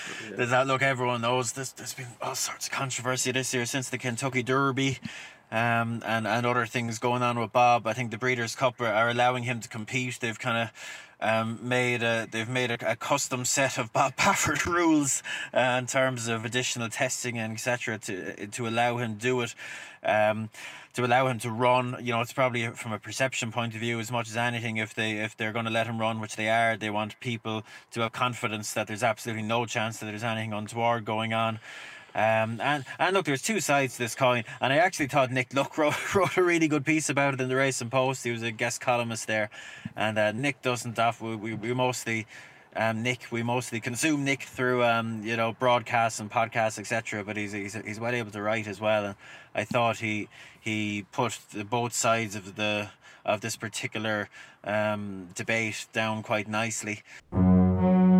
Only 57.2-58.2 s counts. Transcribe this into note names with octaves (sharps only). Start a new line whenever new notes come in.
F#2
F#3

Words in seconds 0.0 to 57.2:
there's that, look, everyone knows there's, there's been all sorts of controversy this year since the Kentucky Derby um, and, and other things going on with Bob. I think the Breeders' Cup are, are allowing him to compete. They've kind of um, made a, they've made a, a custom set of Bob Baffert rules uh, in terms of additional testing and etc. to to allow him do it. Um, to allow him to run, you know, it's probably from a perception point of view as much as anything. If they if they're going to let him run, which they are, they want people to have confidence that there's absolutely no chance that there's anything untoward going on. Um, and and look, there's two sides to this coin, and I actually thought Nick Luck wrote, wrote a really good piece about it in the Racing Post. He was a guest columnist there, and uh, Nick doesn't off. We, we, we mostly. Um, Nick, we mostly consume Nick through um, you know broadcasts and podcasts, etc. But he's, he's he's well able to write as well, and I thought he he put the, both sides of the of this particular um, debate down quite nicely,